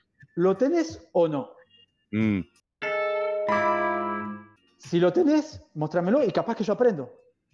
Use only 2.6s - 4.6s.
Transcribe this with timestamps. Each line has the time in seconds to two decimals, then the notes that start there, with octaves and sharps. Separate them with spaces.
2.83 G#3 G#4 A4
3.49 G#2 E4 F4 B5 D6